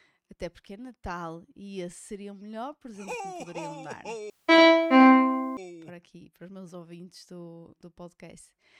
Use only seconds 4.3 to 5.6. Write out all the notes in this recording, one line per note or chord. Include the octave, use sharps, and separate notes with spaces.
E4
C4